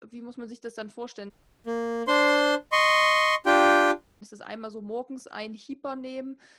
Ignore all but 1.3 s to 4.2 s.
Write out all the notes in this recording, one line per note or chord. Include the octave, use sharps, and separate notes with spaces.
A#3
D4 C5 C6
D#5 C6 C#6
D4 F4 G4 G5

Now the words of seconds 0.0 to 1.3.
Wie muss man sich das dann vorstellen?